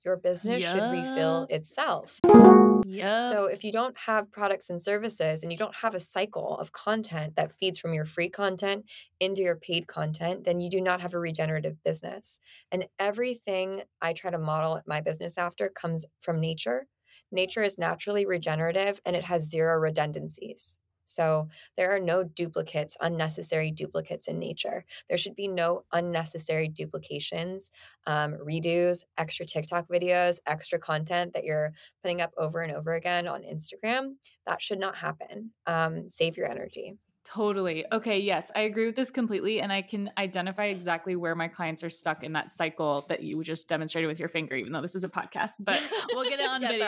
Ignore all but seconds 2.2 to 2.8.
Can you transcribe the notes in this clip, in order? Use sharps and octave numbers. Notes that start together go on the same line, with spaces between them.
F4
G#4
A#3
G#3
F#4